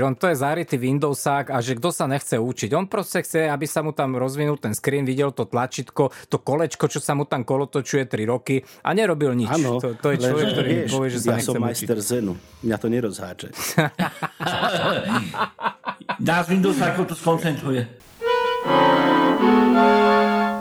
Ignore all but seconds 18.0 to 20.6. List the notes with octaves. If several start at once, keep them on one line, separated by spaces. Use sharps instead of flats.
A#4 B4
D3 F3 C4 C#4 D#4 B5
G#3 B3 F#4 A4
G#3 C#5 F5 A5